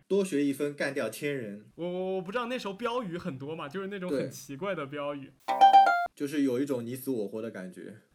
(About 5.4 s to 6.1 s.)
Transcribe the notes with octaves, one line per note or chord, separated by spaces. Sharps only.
C3 G3
G5
G5
F5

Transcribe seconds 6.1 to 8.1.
就是有一种你死我活的感觉。